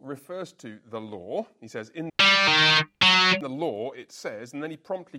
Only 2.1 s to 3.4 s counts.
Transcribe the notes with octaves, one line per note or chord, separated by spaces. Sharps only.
G3
D#3
F#3